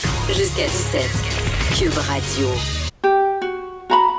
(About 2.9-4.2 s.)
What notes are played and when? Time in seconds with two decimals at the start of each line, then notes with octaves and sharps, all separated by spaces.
3.04 G4
3.42 F#4
3.90 F#4 A#5 B5